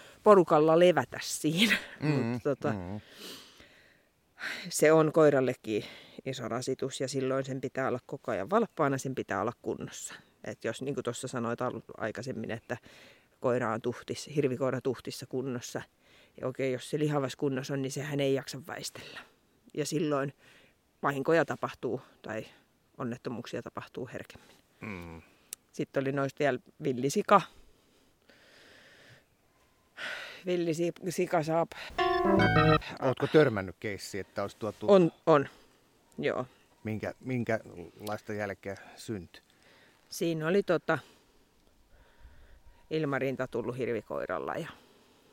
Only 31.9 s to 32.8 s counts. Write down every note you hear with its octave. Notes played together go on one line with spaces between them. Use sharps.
F4 F#4 A6
G3 E4
A1 F#5 G6
D#3 D#5 E6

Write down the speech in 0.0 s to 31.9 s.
porukalla levätä siinä. Mm-hmm. Mutta tota, mm-hmm. se on koirallekin iso rasitus ja silloin sen pitää olla koko ajan valppaana, sen pitää olla kunnossa. Et jos niin kuin tuossa sanoit aikaisemmin, että koira on tuhtissa, hirvikoira tuhtissa kunnossa, ja okei, jos se lihavas kunnossa on, niin sehän ei jaksa väistellä ja silloin vahinkoja tapahtuu tai onnettomuuksia tapahtuu herkemmin. Mm. Sitten oli noista vielä villisika. Villisika saap...